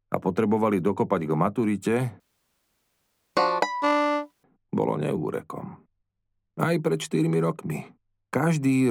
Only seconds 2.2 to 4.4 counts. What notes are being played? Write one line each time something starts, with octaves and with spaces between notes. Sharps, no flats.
F3 D4 F#4
B5
D4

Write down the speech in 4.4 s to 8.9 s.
bolo neúrekom. Aj pred 4 rokmi. Každý